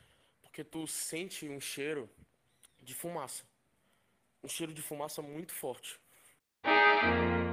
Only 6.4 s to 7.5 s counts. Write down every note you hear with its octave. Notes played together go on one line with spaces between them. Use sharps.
D#4 G#4 D5 E5
F2 A#3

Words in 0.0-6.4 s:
Porque tu sente um cheiro de fumaça. Um cheiro de fumaça muito forte.